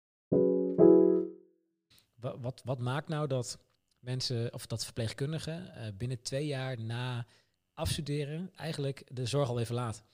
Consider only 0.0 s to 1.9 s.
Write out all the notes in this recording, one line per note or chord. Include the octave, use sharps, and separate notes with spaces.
F#3 C#4 G#4 B4
F#3 E4 G#4 B4